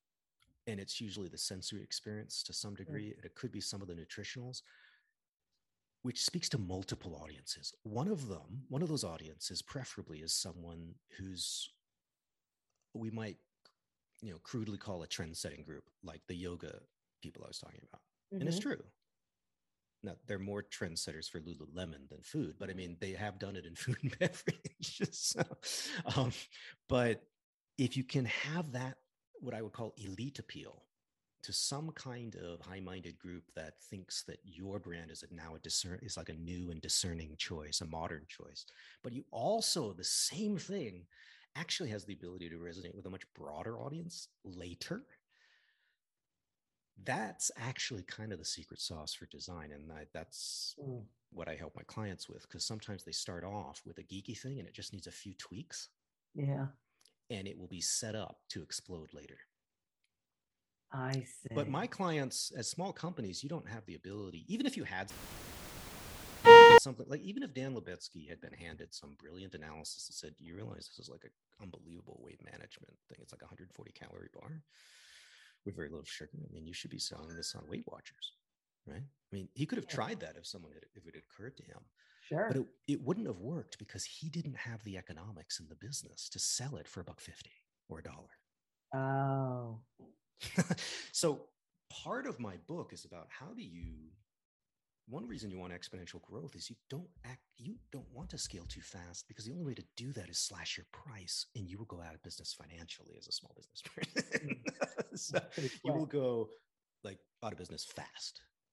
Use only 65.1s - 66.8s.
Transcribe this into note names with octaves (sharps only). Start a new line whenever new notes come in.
A#4